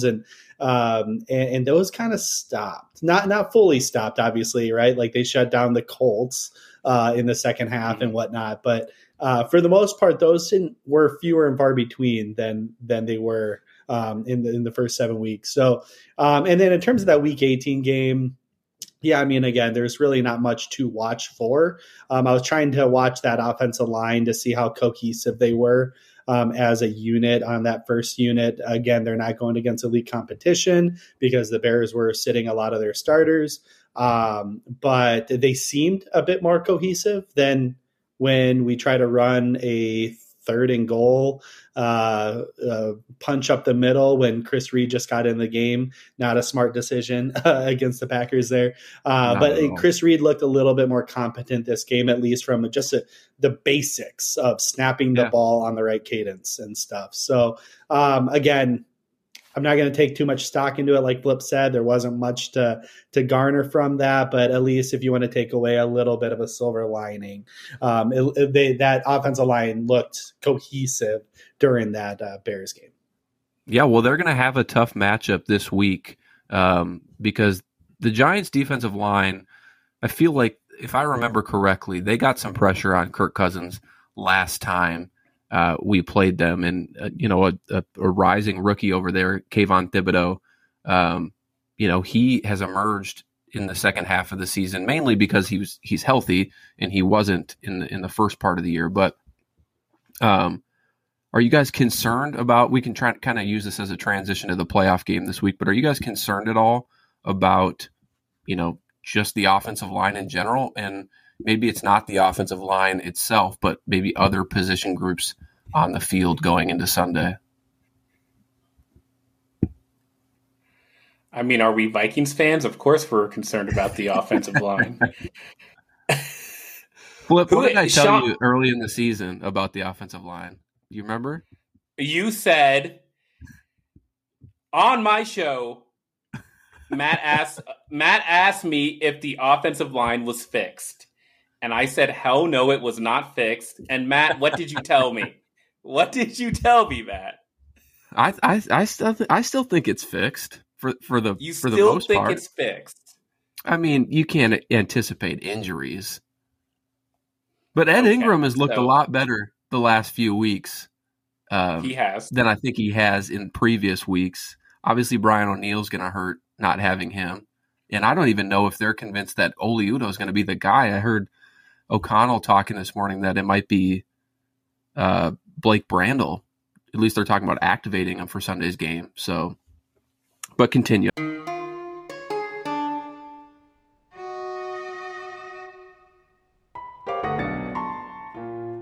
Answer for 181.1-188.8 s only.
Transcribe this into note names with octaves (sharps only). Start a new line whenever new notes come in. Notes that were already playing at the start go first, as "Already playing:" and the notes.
D#3
F4
C#5
G#4
D4
F#4 D#5
B5
G4 A#4 C5 C#5 F5 D6
G1 A3 F#5 C#6 D#6 A#6
B1 D4 A6 C#7
A5 A#5 C6 C#6
A#2 F4